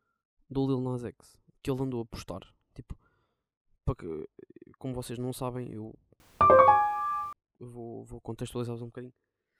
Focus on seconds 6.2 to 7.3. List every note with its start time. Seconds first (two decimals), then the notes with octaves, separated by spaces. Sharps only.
6.41 D6
6.50 C5
6.59 C#6
6.68 G#5